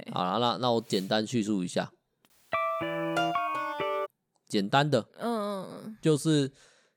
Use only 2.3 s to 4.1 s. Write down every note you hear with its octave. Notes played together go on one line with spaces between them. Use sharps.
E5 D6
E3 E4 D5
F5
D#4 C#6
D4
G4 A4 D5